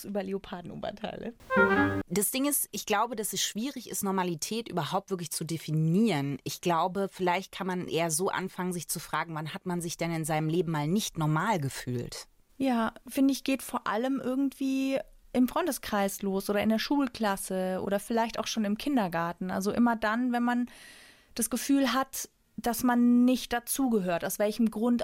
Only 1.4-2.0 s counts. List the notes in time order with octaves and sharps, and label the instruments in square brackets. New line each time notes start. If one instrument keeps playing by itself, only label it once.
[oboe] C5
[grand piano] G3 [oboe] A#4
[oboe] G4
[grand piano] G2 [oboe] G#4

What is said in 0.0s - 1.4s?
über Leopardenoberteile.